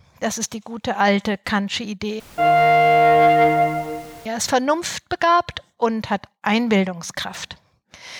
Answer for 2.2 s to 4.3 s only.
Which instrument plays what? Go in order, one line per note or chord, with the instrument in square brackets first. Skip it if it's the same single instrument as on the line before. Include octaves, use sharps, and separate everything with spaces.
[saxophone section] D#3 F5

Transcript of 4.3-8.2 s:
Er ist vernunftbegabt und hat Einbildungskraft.